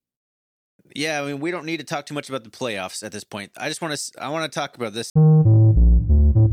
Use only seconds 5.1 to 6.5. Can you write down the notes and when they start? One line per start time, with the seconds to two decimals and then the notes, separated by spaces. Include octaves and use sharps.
5.15 D#3
5.45 A2
5.76 A#1
6.09 D2
6.35 A2